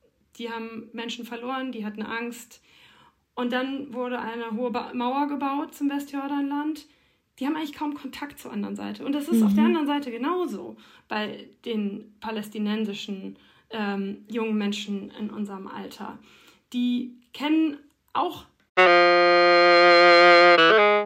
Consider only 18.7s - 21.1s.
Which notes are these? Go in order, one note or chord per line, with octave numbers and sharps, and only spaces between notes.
F#3
F3
E3
A3
G#3